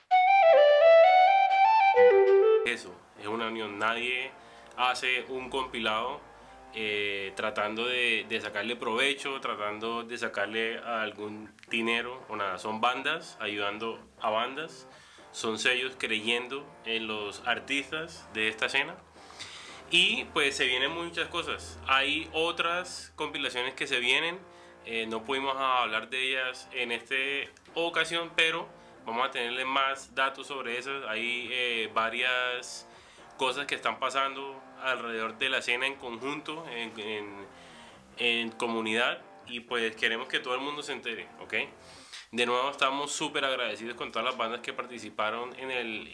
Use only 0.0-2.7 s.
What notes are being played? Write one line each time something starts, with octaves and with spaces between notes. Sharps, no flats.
F#5
G5
E5
C5
D5
E5
F#5
G5
G5
A5
G5
B4
G4
G4
A4